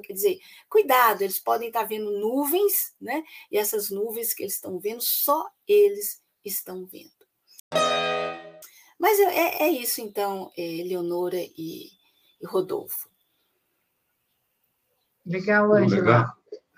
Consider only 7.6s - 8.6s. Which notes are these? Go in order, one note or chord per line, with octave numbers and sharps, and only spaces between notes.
E2 D#5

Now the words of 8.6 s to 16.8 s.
Mas é, é isso, então, é, Leonora e, e Rodolfo. Legal, Ângela. Legal.